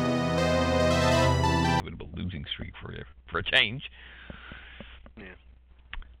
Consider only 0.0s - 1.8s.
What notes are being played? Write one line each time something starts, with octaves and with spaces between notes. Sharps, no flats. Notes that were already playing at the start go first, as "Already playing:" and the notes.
Already playing: E2 C3 E3 B3 D#5
C5
D#5
E5
A5
B5
E2 C3 E3 B5
A5
G5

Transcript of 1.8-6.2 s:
a bit of a losing streak for a, for a change. Yeah.